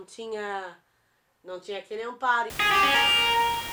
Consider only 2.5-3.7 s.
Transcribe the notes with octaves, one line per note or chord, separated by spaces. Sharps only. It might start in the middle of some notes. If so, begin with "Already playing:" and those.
G#4
G4
C#4
A#4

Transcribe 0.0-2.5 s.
tinha, não tinha aquele amparo,